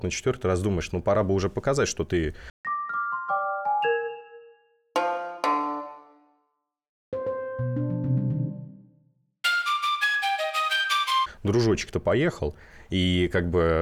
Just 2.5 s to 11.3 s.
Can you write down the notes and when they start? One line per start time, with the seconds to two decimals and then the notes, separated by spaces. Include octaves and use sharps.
2.65 D6 A#6
2.89 D6 F6
3.12 C6
3.29 D5 G5 D6 F6
3.65 G#5
3.82 A#4 G#6 E7 F7
4.96 F3
5.44 D3
7.13 C5
7.26 C5
7.59 B2
7.76 D4
7.90 F3
8.04 C3
8.17 G3
8.30 D#3
9.44 F6
9.66 D6
9.83 D6
10.01 G#6
10.23 G5
10.39 D#5
10.54 D#6
10.71 G6
10.90 D6
11.07 C6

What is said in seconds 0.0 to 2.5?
на четвертый раз думаешь, ну пора бы уже показать, что ты,